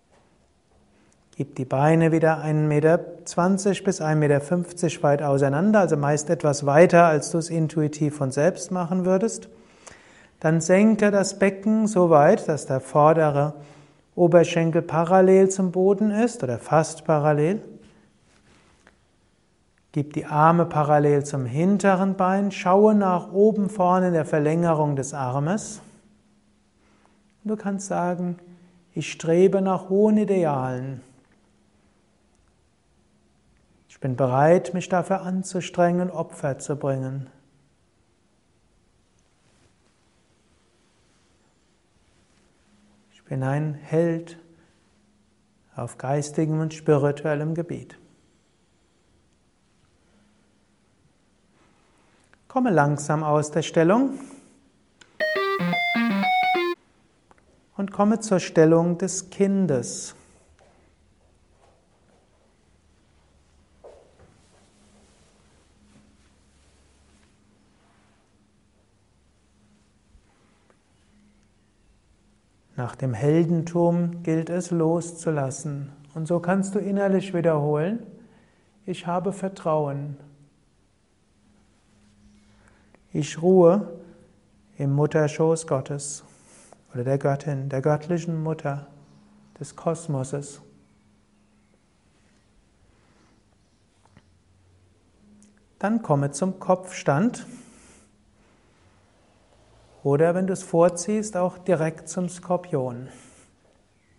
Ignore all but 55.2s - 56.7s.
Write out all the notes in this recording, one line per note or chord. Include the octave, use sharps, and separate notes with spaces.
D#5
G4
F3
F5
A#3
G3
F#5
F#5
F4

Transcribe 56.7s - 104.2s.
und komme zur Stellung des Kindes. Nach dem Heldentum gilt es loszulassen. Und so kannst du innerlich wiederholen, ich habe Vertrauen. Ich ruhe im Mutterschoß Gottes oder der Göttin, der göttlichen Mutter des Kosmoses. Dann komme zum Kopfstand. Oder wenn du es vorziehst, auch direkt zum Skorpion.